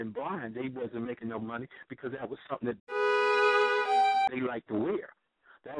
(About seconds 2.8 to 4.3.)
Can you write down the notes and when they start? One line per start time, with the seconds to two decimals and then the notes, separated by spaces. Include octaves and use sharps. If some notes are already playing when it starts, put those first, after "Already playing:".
2.92 G#4 B4
3.88 G5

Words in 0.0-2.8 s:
and blind, they wasn't making no money because that was something that